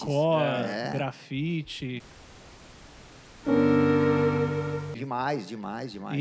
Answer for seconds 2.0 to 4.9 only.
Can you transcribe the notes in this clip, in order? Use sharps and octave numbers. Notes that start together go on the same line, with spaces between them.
G2 D3 B3 C#4 D4 A#4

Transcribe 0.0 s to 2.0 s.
hardcore, É. grafite.